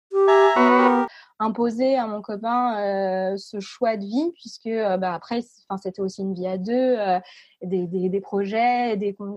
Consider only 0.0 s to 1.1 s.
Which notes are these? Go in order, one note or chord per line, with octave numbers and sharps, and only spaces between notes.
G4
E5 G#5 A#5
B3 F#4 B4 C#5
G4 A#4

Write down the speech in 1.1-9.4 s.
imposé à mon copain ce choix de vie, puisque bah après, enfin c'était aussi une vie à deux des, des, des, projets, des,